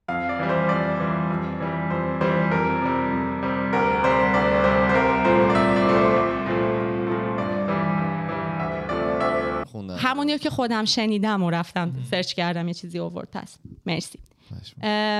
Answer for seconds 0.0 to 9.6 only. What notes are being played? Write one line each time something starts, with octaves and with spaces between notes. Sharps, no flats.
F2 F5
D5
E3 G3
C5
F2 D5
E3 G3
F2
E3 G3
F2 C5
E3 G3 C5
F2 A#4
C3 G3
F2
C3 G3
D2 A#4
C3 G3 C5
D2 D5
C3 G3 C5
C5
C2 A#4
A#2 F3 A3 C5
D5
C2 E5
D5
A#2 F3 A3
C5
C2
A#2 F3 A3
C2
A#2 F3 A3
G2 D5
E3 G3
G2
E3 G3
D2 E5
C3 F3 A3 D5
D2 E5